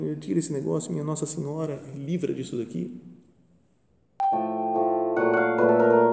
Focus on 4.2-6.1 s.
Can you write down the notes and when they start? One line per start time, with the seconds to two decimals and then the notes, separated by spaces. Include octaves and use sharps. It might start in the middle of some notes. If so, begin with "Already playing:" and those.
Already playing: G5
4.32 A2 F3 A3
4.74 A2 F3 A3
5.16 A#2 F#3 A3 F#5
5.33 F5 F#5
5.58 A#2 F#3 A3 B4
5.69 A4
5.79 A#4
5.90 A#4